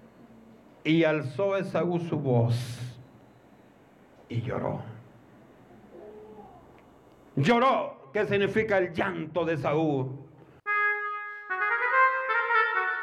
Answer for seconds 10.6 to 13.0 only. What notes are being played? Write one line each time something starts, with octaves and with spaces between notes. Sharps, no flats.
G#4
F#4
G#4
A#4
B4
C5
A4
A#4
A#4
A4
F#4